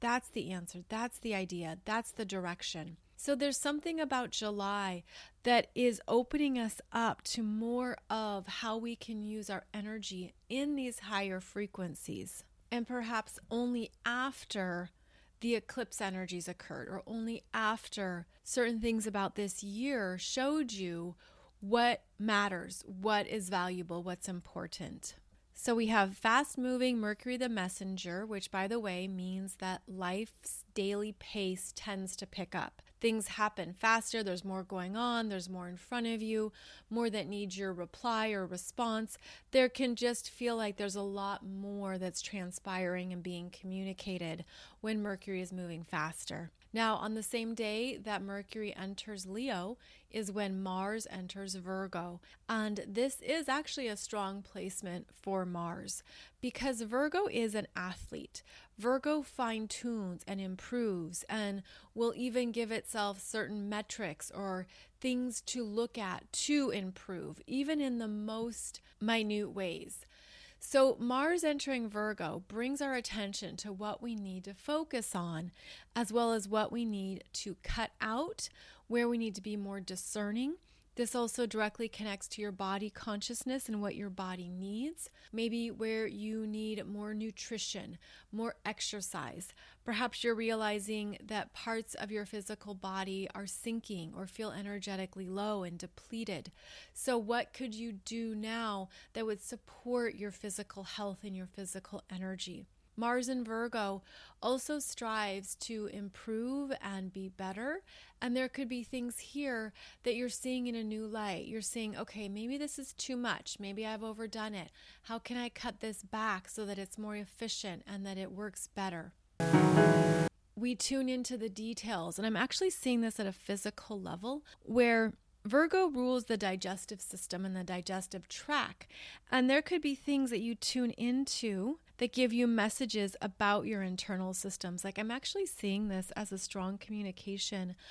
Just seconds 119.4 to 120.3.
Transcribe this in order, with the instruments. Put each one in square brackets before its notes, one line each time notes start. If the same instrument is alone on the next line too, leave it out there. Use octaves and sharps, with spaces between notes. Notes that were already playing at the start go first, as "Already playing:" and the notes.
Already playing: [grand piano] C#3 E3
D#3 F#3
E3 G#3